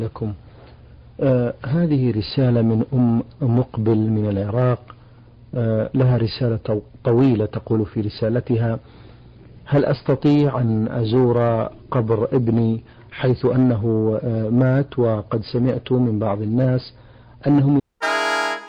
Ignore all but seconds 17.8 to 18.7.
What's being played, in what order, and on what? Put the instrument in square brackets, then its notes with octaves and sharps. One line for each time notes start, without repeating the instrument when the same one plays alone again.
[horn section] G#3 D4 E4 F4 G#4 A#4